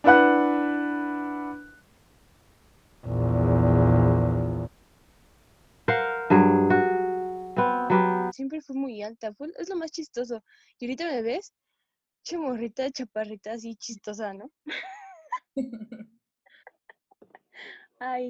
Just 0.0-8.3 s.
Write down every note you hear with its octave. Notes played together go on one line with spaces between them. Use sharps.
D4 E4 B4 F#5 F#6
A#1 E2
A#4 C5 F5 F#5
G2 F#3 G#4
F#4
B3 C4
F#3 B3 G4